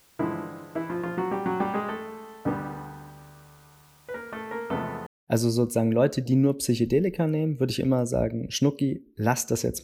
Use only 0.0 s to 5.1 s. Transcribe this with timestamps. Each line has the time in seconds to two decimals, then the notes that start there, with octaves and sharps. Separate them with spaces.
0.19 G2 D3 E3 F3 G#3 E4
0.75 E3 E4
0.90 F3 F4
1.03 F3 F4
1.17 F#3 F#4
1.31 G3 G4
1.46 F#3 F#4
1.60 G3 G4
1.74 G#3 G#4
1.89 A3 A4
2.45 D2 D3 G3 B3
4.09 B4
4.14 A#3 A#4
4.32 A3 A4
4.51 A#3 A#4
4.70 E2 C3 F3 G#3 A3 B3 A4